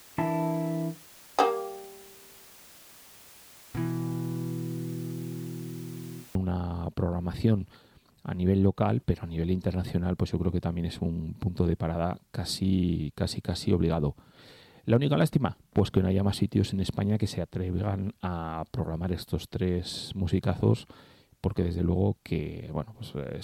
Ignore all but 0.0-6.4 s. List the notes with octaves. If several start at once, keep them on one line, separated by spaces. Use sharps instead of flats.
E3 D4 E4 A#4 E5 A5
G3 A#3
B2 E3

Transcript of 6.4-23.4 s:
una programación a nivel local, pero a nivel internacional, pues yo creo que también es un punto de parada casi, casi, casi obligado. La única lástima, pues que no haya más sitios en España que se atrevan a programar estos tres musicazos, porque desde luego que, bueno, pues eh,